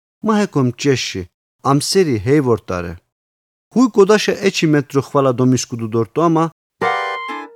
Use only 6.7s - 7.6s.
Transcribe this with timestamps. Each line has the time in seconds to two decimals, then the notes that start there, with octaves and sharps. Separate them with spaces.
6.81 G4 G#4 A#4 B4 D5 F5 F#5 C6
7.28 D4 E4 A4 G#5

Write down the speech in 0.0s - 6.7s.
მაჰეკომ ჭეში ამსერი ჰეივორტარე ჰუი კოდაშა ეჩი მეტრო ხვალა დომისკუდუ დორტო ამა